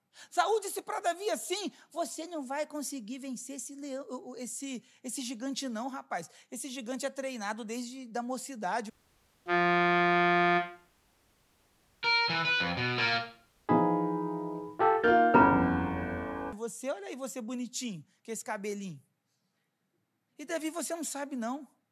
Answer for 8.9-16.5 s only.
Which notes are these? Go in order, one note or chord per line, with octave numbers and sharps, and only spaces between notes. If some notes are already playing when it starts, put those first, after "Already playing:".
F3
A#4
E3
B4
F2
B2
A#3 F4
E3 F3 D#4 G#4 B5
F4 G4 A4
A#3 D#4 F4 F6 G6 A6
G1 E2 E3 G3 C#4 B4 A#5 B5
F2